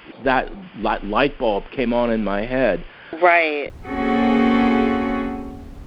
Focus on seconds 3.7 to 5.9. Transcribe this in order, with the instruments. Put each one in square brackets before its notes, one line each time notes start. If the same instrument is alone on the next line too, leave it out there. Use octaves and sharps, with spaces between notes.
[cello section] A#3 C4 C#4 F#4 G#4 A4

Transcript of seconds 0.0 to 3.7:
that light bulb came on in my head. Right.